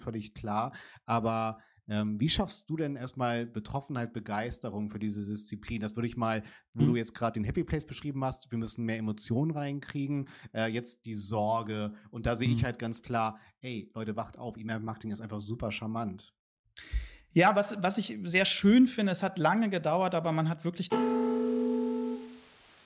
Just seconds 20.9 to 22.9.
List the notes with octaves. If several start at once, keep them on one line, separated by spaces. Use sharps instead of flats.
B3 G#4 A4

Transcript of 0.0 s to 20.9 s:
völlig klar. Aber ähm, wie schaffst du denn erstmal Betroffenheit, Begeisterung für diese Disziplin? Das würde ich mal, wo mhm. du jetzt gerade den Happy Place beschrieben hast, wir müssen mehr Emotionen reinkriegen, äh, jetzt die Sorge. Und da sehe mhm. ich halt ganz klar, ey, Leute, wacht auf, E-Mail-Marketing ist einfach super charmant. Ja, was, was ich sehr schön finde, es hat lange gedauert, aber man hat wirklich